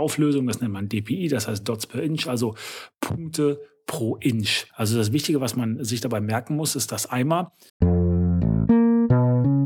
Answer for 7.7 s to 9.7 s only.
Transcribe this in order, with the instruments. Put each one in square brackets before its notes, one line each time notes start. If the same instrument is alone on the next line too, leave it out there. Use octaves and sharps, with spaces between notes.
[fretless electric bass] F2
A1
A#3
B2
C#3